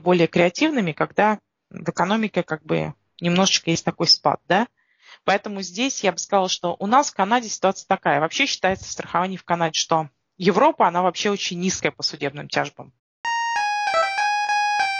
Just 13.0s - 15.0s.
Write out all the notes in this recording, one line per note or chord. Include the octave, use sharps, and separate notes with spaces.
A#5
G#5
G5
E5
G5
G#5
G#5
G5